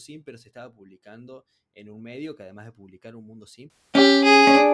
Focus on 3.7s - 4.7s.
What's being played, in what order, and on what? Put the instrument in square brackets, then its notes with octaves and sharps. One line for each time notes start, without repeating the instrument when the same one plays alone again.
[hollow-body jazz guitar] C#4 [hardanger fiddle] G4
[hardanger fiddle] G#4
[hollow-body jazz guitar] C#4
D4